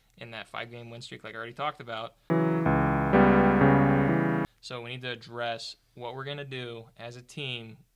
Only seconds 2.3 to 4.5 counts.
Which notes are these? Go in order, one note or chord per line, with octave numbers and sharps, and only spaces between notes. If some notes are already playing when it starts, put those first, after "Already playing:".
Already playing: C#3 E3 F#3
C#2
C#2 G3 B3
C#3
E3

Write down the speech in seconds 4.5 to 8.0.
So we need to address what we're going to do as a team